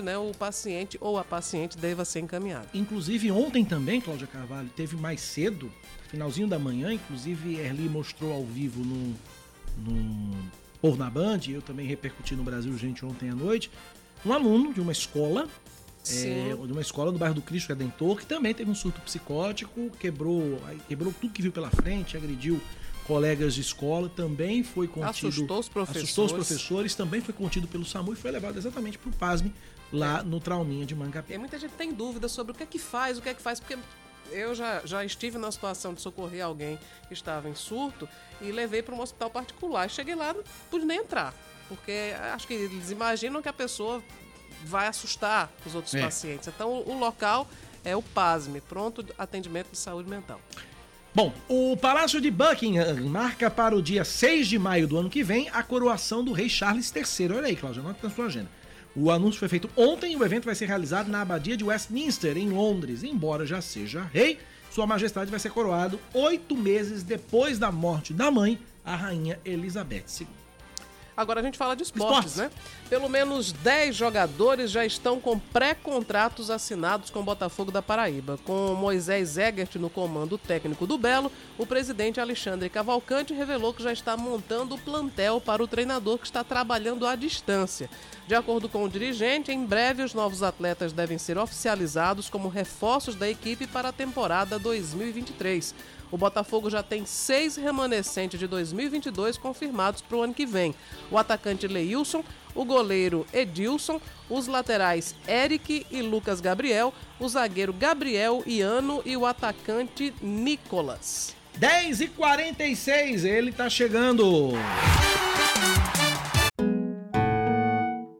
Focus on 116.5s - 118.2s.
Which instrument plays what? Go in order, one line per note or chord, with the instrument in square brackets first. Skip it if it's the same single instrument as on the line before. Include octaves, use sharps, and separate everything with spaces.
[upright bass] F#3 [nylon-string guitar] G#3 [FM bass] B3
[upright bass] D#1 D#4 [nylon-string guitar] A2 [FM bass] C3 [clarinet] F#5
[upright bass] E3 [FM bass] A#3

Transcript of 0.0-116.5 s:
né, o paciente ou a paciente deva ser encaminhado. Inclusive ontem também, Cláudia Carvalho, teve mais cedo, finalzinho da manhã, inclusive Erli mostrou ao vivo no, no na Band, eu também repercuti no Brasil Gente ontem à noite, um aluno de uma escola é, de uma escola do bairro do Cristo Redentor, que também teve um surto psicótico, quebrou, quebrou tudo que viu pela frente, agrediu colegas de escola, também foi contido. Assustou os professores. Assustou os professores, também foi contido pelo SAMU e foi levado exatamente para o PASME lá é. no Trauminha de Mangapé. E muita gente tem dúvida sobre o que é que faz, o que é que faz, porque eu já, já estive na situação de socorrer alguém que estava em surto e levei para um hospital particular. Cheguei lá, não pude nem entrar, porque acho que eles imaginam que a pessoa vai assustar os outros é. pacientes. Então, o, o local é o PASME, Pronto Atendimento de Saúde Mental. Bom, o Palácio de Buckingham marca para o dia 6 de maio do ano que vem a coroação do rei Charles III. Olha aí, Cláudia, anota na sua agenda. O anúncio foi feito ontem e o evento vai ser realizado na Abadia de Westminster, em Londres. Embora já seja rei, Sua Majestade vai ser coroado oito meses depois da morte da mãe, a Rainha Elizabeth II. Agora a gente fala de esportes, esportes. né? Pelo menos 10 jogadores já estão com pré-contratos assinados com o Botafogo da Paraíba. Com Moisés Egert no comando técnico do Belo, o presidente Alexandre Cavalcante revelou que já está montando o plantel para o treinador que está trabalhando à distância. De acordo com o dirigente, em breve os novos atletas devem ser oficializados como reforços da equipe para a temporada 2023. O Botafogo já tem seis remanescentes de 2022 confirmados para o ano que vem. O atacante Leilson, o goleiro Edilson, os laterais Eric e Lucas Gabriel, o zagueiro Gabriel Iano e o atacante Nicolas. 10 e 46 ele tá chegando.